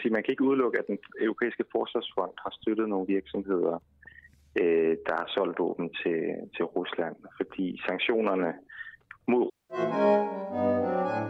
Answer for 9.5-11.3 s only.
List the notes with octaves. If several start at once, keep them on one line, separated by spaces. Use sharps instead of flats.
A#2 E3 F3 F#4 C5 E5
G#3 C#4 A#4 G#5
G3
G2 B3 D#4
F#3 C4 D4
A2 D4 G#5